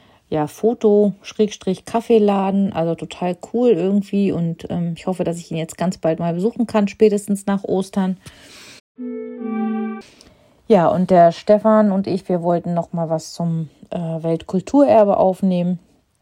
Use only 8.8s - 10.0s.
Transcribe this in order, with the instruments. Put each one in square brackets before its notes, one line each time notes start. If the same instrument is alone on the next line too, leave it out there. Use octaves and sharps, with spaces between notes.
[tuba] B3 [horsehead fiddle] A4
[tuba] A3 [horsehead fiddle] G4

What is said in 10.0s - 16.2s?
Ja, und der Stefan und ich, wir wollten noch mal was zum äh, Weltkulturerbe aufnehmen.